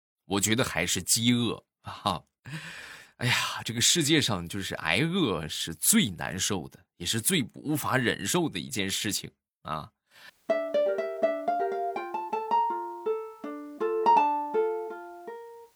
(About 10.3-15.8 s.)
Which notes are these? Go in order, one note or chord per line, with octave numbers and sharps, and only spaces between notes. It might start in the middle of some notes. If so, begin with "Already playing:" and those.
D4 E5
D5
G4 A#4
E5
D4 E5
F5
G4 A#4
F5
F4 G5
A5
A4 A5
A#5
F4
A4
D4
F4 A4
A#5
D4 A5
F4 A4
F4
A#4